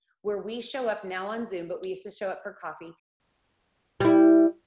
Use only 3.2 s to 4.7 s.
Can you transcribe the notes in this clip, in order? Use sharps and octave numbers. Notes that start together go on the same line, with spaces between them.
G3 E4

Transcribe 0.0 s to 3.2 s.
where we show up now on Zoom, but we used to show up for coffee